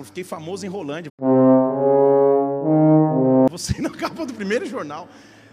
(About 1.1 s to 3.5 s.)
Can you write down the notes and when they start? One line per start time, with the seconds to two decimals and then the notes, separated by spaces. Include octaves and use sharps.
1.22 C3
1.69 C#3
2.63 D#3
3.10 C3